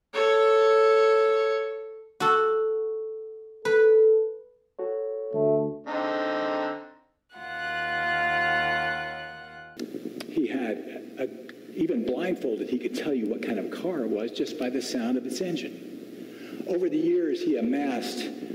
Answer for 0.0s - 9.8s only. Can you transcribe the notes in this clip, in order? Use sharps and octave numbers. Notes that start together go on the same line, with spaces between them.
A4 C#5
F#4 A4
A4 B4
F#4 A4 C#5
D2 A3
D3 C4 D#4
D#2 F4 F#5 F#6